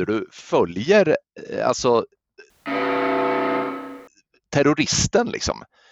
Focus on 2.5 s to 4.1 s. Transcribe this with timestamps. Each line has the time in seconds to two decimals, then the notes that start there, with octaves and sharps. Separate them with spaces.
2.67 C#3 B3